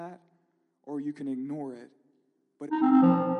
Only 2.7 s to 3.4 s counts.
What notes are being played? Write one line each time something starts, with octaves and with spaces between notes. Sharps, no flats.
D#4
C4
C4
F3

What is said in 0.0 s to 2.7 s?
that, or you can ignore it but